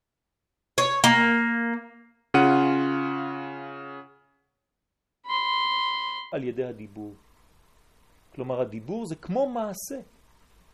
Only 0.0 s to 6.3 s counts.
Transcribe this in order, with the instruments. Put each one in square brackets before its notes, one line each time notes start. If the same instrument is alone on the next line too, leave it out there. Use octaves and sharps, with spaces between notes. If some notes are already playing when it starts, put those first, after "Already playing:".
[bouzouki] C#5
A#3
[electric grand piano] C#3 C#4 F4 F#5 D#7
[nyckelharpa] B5 C6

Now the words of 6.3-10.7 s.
על ידי הדיבור. כלומר הדיבור זה כמו מעשה.